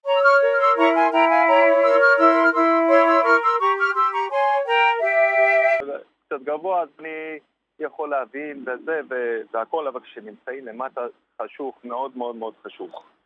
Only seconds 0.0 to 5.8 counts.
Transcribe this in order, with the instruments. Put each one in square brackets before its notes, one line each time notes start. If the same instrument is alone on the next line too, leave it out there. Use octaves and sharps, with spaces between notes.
[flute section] C#5 A#5 C#6
E6
C#6 F6
A#4
F6
C6 E6
E4 A#5 C#6
G#5 C6
E4 G5 A#5
F5 G#5
C#5 G5 A#5
A#4 C6 E6
C#6 F6
E4 C6 E6
F6
E4 C6 E6
C#5 C6 E6
C6 E6
A#4 C#6 F6
C6 E6
G4 A#5 C#6
C#6 F6
G4 C6 E6
A#5 C#6
C#5 G#5 C6
A#4 G5 A#5
G4 E5 G5
G4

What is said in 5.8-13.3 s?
קצת גבוה, אז אני יכול להבין וזה ו- והכל, אבל כשנמצאים למטה חשוך, מאוד מאוד מאוד חשוך.